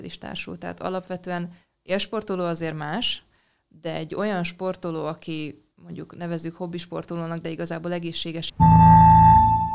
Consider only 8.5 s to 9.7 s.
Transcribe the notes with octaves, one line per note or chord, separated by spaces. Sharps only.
A1 E2 A5